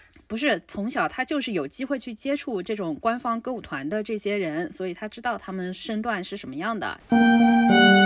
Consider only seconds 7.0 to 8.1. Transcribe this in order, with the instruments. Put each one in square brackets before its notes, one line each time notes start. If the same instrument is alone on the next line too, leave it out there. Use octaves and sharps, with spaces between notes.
[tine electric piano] A#3 [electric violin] G5
[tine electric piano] A#3
[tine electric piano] G3 [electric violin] F#5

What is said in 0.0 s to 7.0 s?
不是从小他就是有机会去接触这种官方歌舞团的这些人，所以他知道他们身段是什么样的。